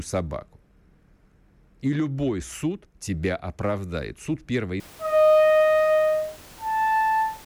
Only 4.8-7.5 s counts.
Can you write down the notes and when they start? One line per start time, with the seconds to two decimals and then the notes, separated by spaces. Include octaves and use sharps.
5.02 D#5
6.61 A5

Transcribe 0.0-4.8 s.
собаку. И любой суд тебя оправдает. Суд первой